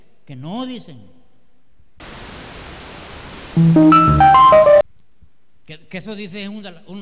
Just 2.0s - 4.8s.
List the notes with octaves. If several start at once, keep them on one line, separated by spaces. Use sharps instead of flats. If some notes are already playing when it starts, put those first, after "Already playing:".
E3
D#4
E6
D2
G5
C6
D#5
D5